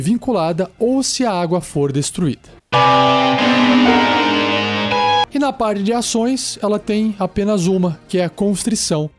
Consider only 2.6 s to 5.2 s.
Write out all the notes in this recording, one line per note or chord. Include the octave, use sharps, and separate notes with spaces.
C3 B4 D5 G#5
G#2 G#3 B3 C4 D4
D4 A#4 F#5
B4 G#5